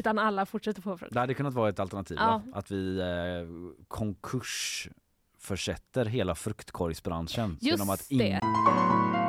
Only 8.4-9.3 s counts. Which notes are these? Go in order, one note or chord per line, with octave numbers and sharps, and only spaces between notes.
A2 B5
C6
F#3 B3 D4 C#6
C6
A2 B5
F5